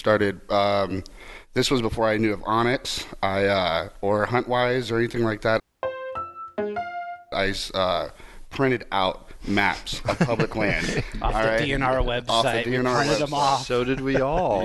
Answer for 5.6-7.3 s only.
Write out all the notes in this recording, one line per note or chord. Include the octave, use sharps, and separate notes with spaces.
C5
E6
G#3
F5